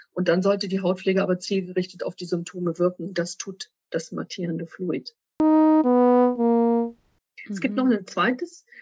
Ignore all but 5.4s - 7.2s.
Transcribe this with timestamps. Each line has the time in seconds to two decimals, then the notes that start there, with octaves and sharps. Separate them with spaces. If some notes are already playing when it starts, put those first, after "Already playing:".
Already playing: D#4
5.84 B3
6.38 A#3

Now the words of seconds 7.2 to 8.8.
Mhm. Es gibt noch mhm. ein zweites